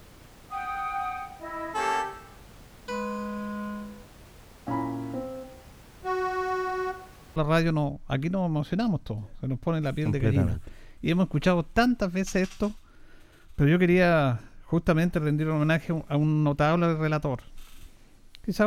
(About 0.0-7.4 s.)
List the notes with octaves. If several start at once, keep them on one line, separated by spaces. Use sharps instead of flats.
F#5 G5 D#6
E4 D#5
A#3 C#4 G4 A4
G#3 B4
A#2 C#4 E4 A#5 B5
C4
F#4